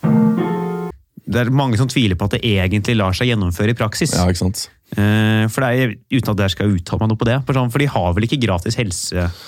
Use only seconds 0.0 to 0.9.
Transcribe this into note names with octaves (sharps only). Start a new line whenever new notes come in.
B2 D#3 F3 A3 A#3
F3 F4 F#4 G#4 A4